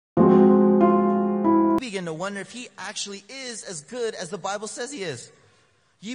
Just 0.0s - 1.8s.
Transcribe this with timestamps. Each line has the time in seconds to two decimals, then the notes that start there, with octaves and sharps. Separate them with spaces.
0.17 F3 G#3 C4 F#4
0.81 F4
1.44 E4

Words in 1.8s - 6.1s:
begin to wonder if he actually is as good as the Bible says he is. You